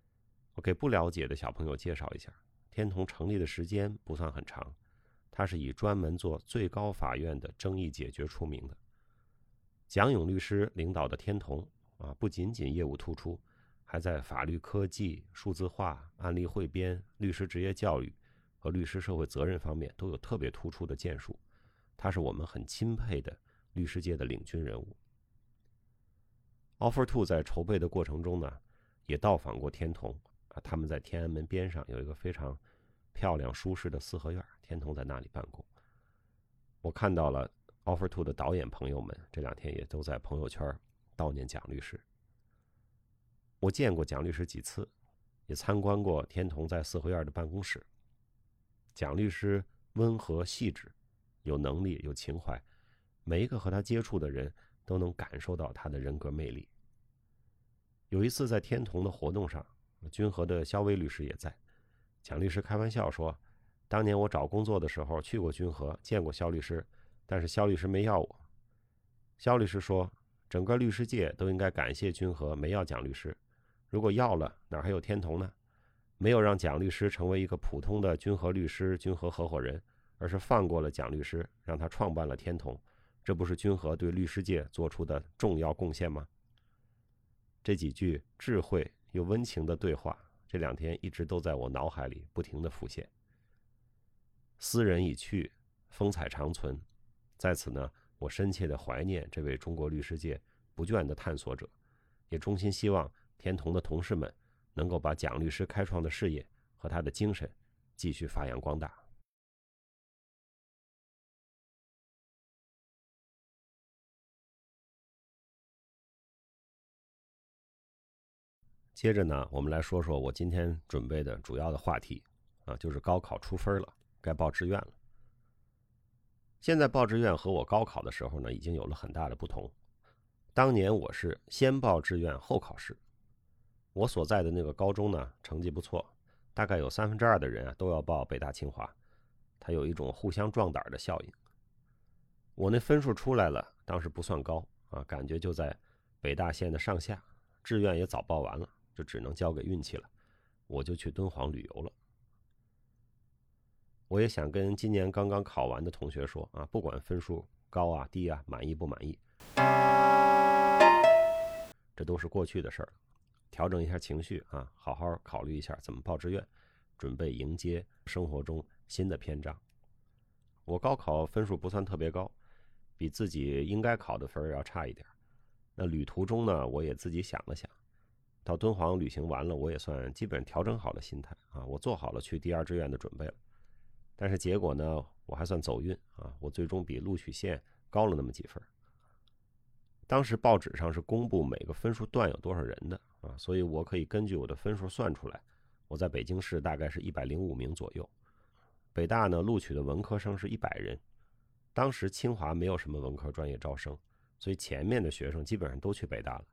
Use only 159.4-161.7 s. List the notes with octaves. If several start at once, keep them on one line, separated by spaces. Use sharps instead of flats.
C3 G3 C#4
F4 D#5 A#5
E5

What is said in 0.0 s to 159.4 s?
我给不了解的小朋友介绍一下：天同成立的时间不算很长，他是以专门做最高法院的争议解决出名的。蒋勇律师领导的天同啊，不仅仅业务突出，还在法律科技、数字化、案例汇编、律师职业教育。和律师社会责任方面都有特别突出的建树，他是我们很钦佩的律师界的领军人物。Offer Two 在筹备的过程中呢，也到访过天童啊，他们在天安门边上有一个非常漂亮舒适的四合院，天童在那里办公。我看到了 Offer Two 的导演朋友们这两天也都在朋友圈 悼念蒋律师。我见过蒋律师几次，也参观过天童在四合院的办公室。蒋律师温和细致，有能力有情怀，每一个和他接触的人都能感受到他的人格魅力。有一次在天童的活动上，君和的肖威律师也在。蒋律师开玩笑说：“当年我找工作的时候去过君和，见过肖律师，但是肖律师没要我。”肖律师说：“整个律师界都应该感谢君和没要蒋律师，如果要了，哪还有天童呢？”没有让蒋律师成为一个普通的君和律师、君和合伙人，而是放过了蒋律师，让他创办了天童，这不是君和对律师界做出的重要贡献吗？这几句智慧又温情的对话，这两天一直都在我脑海里不停的浮现。斯人已去，风采长存，在此呢，我深切的怀念这位中国律师界不倦的探索者，也衷心希望天童的同事们。能够把蒋律师开创的事业和他的精神继续发扬光大。接着呢，我们来说说我今天准备的主要的话题啊，就是高考出分了，该报志愿了。现在报志愿和我高考的时候呢，已经有了很大的不同。当年我是先报志愿后考试。我所在的那个高中呢，成绩不错，大概有三分之二的人啊都要报北大清华，它有一种互相壮胆的效应。我那分数出来了，当时不算高啊，感觉就在北大线的上下，志愿也早报完了，就只能交给运气了。我就去敦煌旅游了。我也想跟今年刚刚考完的同学说啊，不管分数高啊低啊，满意不满意，